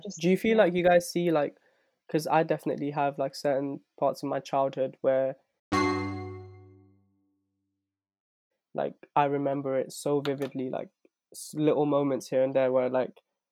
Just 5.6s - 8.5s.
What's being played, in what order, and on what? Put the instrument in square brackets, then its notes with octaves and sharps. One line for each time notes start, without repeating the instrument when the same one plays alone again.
[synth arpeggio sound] G2 F#4 C7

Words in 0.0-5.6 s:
Just- Do you feel yeah. like you guys see like, because I definitely have like certain parts of my childhood where,